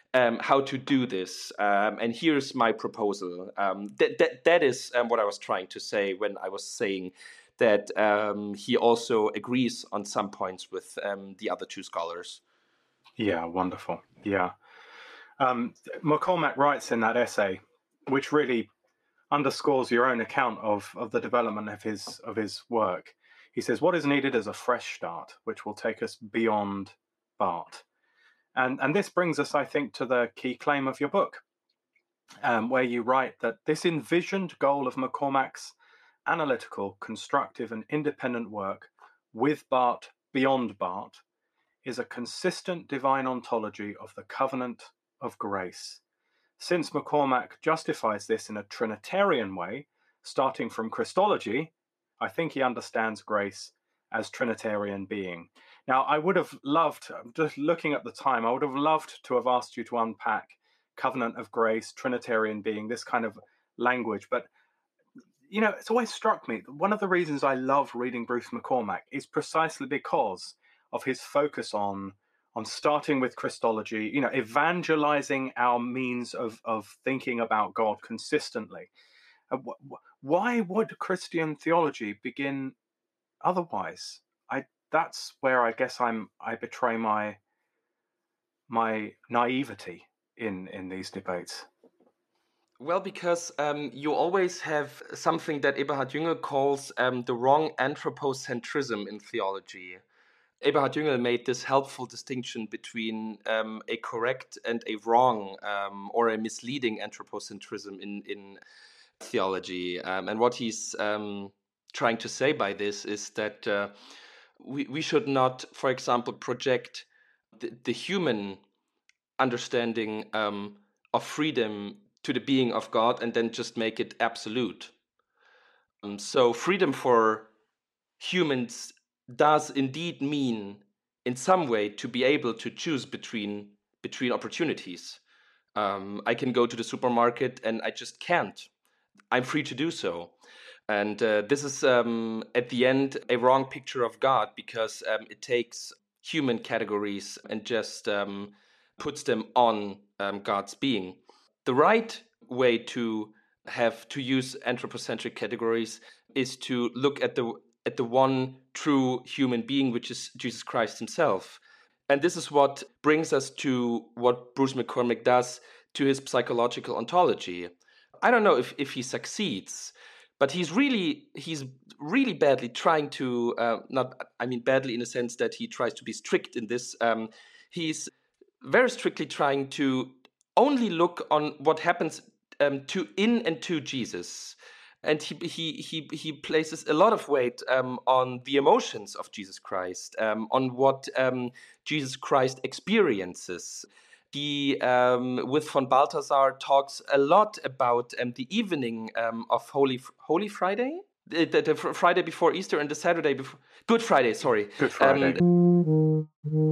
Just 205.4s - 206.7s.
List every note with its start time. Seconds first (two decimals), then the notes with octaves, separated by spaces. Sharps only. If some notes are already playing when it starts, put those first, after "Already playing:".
Already playing: F3
205.84 D#3
206.44 D3
206.50 D#3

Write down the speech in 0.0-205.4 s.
um, how to do this. Um, and here's my proposal. Um, that, that, that is um, what I was trying to say when I was saying that um, he also agrees on some points with um, the other two scholars. Yeah, wonderful. Yeah. McCormack writes in that essay, which really underscores your own account of, of the development of his of his work. He says, What is needed is a fresh start, which will take us beyond Barth." And, and this brings us, I think, to the key claim of your book, um, where you write that this envisioned goal of McCormack's analytical, constructive, and independent work with Barth beyond Barth is a consistent divine ontology of the covenant of grace. Since McCormack justifies this in a Trinitarian way, starting from Christology, I think he understands grace as Trinitarian being. Now, I would have loved, just looking at the time, I would have loved to have asked you to unpack covenant of grace, Trinitarian being, this kind of language. But, you know, it's always struck me one of the reasons I love reading Bruce McCormack is precisely because of his focus on on starting with Christology, you know, evangelizing our means of, of thinking about God consistently. Uh, wh- why would Christian theology begin otherwise, I that's where I guess I'm I betray my my naivety in in these debates. Well, because um, you always have something that Eberhard Jüngel calls um, the wrong anthropocentrism in theology. Eberhard Jüngel made this helpful distinction between um, a correct and a wrong um, or a misleading anthropocentrism in, in theology. Um, and what he's um, trying to say by this is that uh, we, we should not, for example, project the, the human understanding um, of freedom to the being of God and then just make it absolute. Um, so, freedom for humans does indeed mean, in some way, to be able to choose between between opportunities. Um, I can go to the supermarket and I just can't. I'm free to do so. And uh, this is, um, at the end, a wrong picture of God because um, it takes human categories and just um, puts them on um, God's being. The right way to have to use anthropocentric categories is to look at the at the one true human being, which is Jesus Christ Himself. And this is what brings us to what Bruce McCormack does to his psychological ontology. I don't know if, if he succeeds, but he's really he's really badly trying to uh, not I mean badly in the sense that he tries to be strict in this. Um, he's very strictly trying to only look on what happens um, to in and to Jesus. And he, he, he, he places a lot of weight um, on the emotions of Jesus Christ, um, on what um, Jesus Christ experiences. He, um, with von Balthasar, talks a lot about um, the evening um, of Holy Holy Friday, the, the, the, Friday before Easter and the Saturday before Good Friday. Sorry, Good Friday.